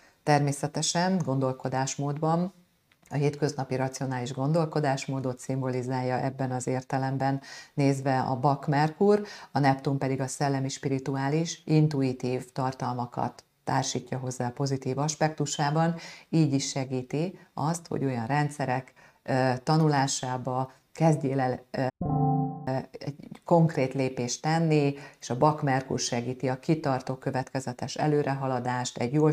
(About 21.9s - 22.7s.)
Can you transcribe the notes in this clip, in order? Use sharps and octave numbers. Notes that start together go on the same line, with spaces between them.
D3 F3 C4